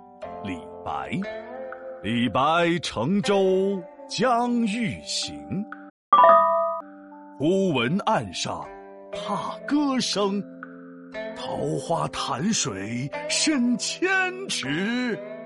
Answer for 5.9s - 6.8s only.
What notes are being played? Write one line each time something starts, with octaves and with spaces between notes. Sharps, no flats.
D6
B5
E5
D#6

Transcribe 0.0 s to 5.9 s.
李白。李白乘舟将欲行，